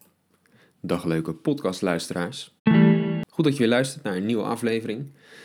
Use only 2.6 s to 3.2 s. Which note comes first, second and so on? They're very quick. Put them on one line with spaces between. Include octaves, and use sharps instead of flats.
A3 E3 G3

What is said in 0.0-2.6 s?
Dag leuke podcastluisteraars.